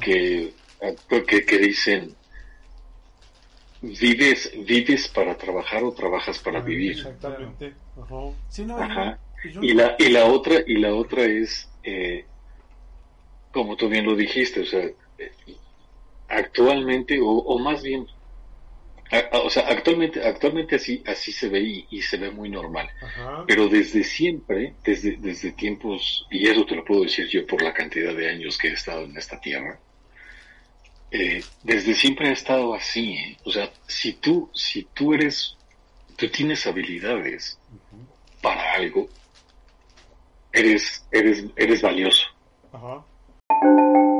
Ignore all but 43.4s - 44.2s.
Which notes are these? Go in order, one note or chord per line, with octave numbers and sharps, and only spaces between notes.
A5
D4 F#4 C5 G5
A5
G5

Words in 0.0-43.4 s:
que, que, que dicen, vives, vives para trabajar o trabajas para Ah, vivir. Exactamente. Ajá. sí, no, Ajá. y yo- Y la, y la otra, y la otra es, eh, como tú bien lo dijiste, o sea, actualmente, o, o más bien, a- a- o sea, actualmente, actualmente así, así se ve y, y se ve muy normal. Ajá. Pero desde siempre, desde, desde tiempos, y eso te lo puedo decir yo por la cantidad de años que he estado en esta tierra, eh, desde siempre ha estado así. ¿eh? O sea, si tú, si tú eres, tú tienes habilidades para algo, eres, eres, eres valioso. Ajá.